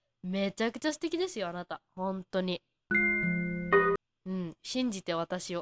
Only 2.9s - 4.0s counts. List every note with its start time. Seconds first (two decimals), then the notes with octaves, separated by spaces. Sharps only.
2.91 G#3 F4 F#6 C7
3.23 F3
3.73 G4 B4 D#5